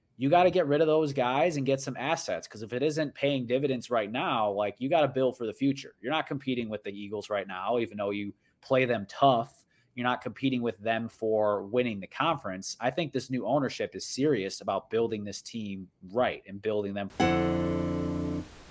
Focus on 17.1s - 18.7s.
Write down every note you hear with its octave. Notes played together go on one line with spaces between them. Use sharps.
F2 D3 E4 F#5